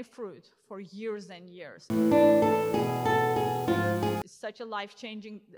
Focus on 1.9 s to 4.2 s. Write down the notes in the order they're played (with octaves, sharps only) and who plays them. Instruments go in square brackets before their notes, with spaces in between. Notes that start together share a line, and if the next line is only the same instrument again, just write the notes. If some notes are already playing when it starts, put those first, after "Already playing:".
Already playing: [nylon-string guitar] A2 E3
D4
A4
E2 B2 G#4
A4
G#4
G#2 F3 F4
G#4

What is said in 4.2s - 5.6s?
It's such a life changing